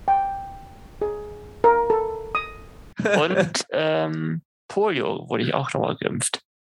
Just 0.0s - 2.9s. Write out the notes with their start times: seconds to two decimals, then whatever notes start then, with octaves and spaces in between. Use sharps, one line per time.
0.08 G5
1.02 G#4
1.64 A#4
1.90 A4
2.35 D#6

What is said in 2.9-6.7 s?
Und ähm, Polio wurde ich auch nochmal geimpft.